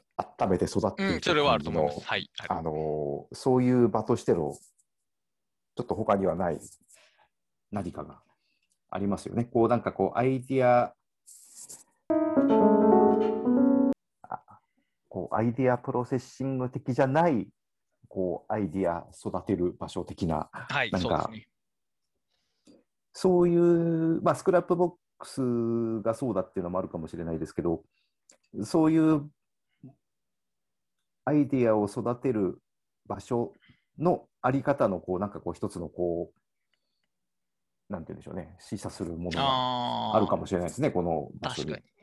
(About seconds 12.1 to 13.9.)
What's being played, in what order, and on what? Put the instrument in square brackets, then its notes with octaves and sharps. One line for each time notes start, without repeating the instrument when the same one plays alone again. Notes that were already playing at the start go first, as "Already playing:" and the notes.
Already playing: [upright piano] D#4 E4
C#4
A3
G#3
A3
F#4
G#4
A4
B3
C#4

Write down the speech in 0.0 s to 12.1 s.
あ温めて育っていくうん、それはあると思います。はい。あるのあのーそういう場としての、ちょっと他にはない何かがありますよね。こう、なんかこう、アイディア、あ